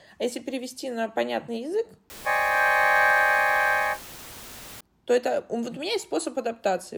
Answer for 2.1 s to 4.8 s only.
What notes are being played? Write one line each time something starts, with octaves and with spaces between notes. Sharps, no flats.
C5 D5 D#5 G5 G#5 C#6